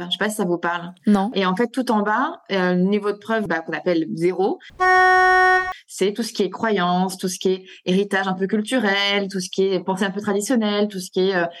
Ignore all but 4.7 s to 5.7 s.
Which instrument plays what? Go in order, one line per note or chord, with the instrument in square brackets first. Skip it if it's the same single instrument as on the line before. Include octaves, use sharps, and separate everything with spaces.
[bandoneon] F#4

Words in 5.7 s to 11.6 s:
c'est tout ce qui est croyance, tout ce qui est héritage un peu culturel, tout ce qui est pensée un peu traditionnelle, tout ce qui est euh,